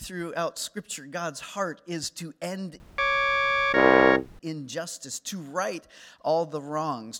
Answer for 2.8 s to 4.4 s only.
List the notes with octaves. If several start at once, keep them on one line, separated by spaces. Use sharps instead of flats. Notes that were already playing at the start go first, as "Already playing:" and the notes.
C#5 D6
C2 A#4 C#5